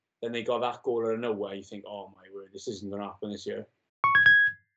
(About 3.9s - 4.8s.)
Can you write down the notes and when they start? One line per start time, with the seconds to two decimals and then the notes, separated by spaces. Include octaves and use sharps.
4.04 C#6
4.15 G#6
4.26 G#6